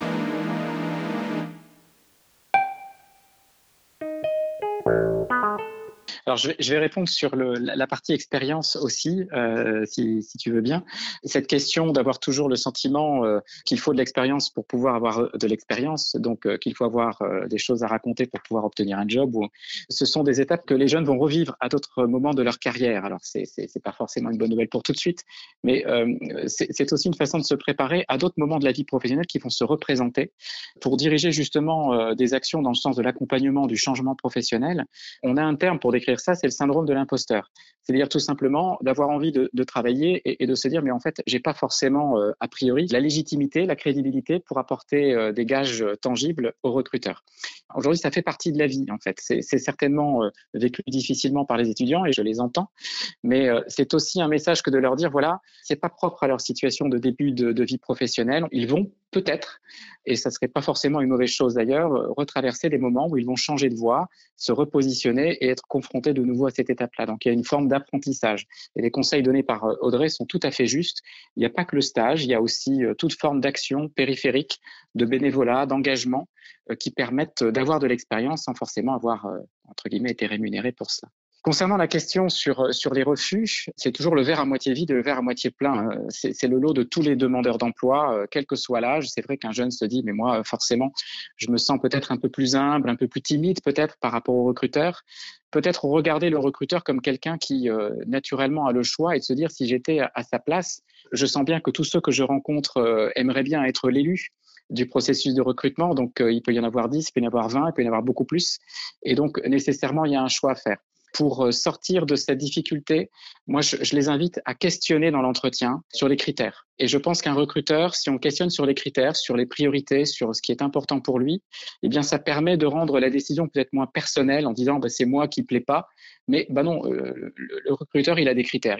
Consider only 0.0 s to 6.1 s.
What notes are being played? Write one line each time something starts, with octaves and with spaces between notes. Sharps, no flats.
E3 G#3 A#3 D4 D#4
G5
D#4
D#5
G#4
A1
B3
G#3
A4